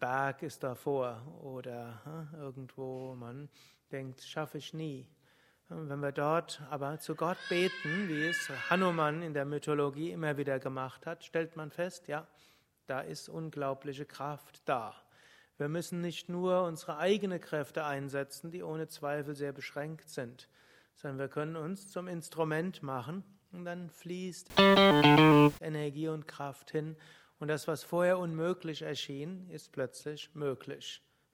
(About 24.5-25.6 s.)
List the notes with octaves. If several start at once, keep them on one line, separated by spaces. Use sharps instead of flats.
G3
G3
D3
D3
D#3
D3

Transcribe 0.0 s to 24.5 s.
Berg ist davor oder irgendwo man denkt, schaffe ich nie. Wenn wir dort aber zu Gott beten, wie es Hanuman in der Mythologie immer wieder gemacht hat, stellt man fest, ja, da ist unglaubliche Kraft da. Wir müssen nicht nur unsere eigenen Kräfte einsetzen, die ohne Zweifel sehr beschränkt sind, sondern wir können uns zum Instrument machen und dann fließt